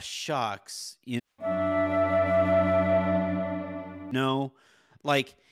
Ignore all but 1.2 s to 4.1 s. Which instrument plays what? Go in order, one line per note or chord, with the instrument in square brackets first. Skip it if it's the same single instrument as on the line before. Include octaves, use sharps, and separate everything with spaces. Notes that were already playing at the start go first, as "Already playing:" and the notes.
[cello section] F#2 D4 [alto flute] E5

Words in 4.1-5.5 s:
know, like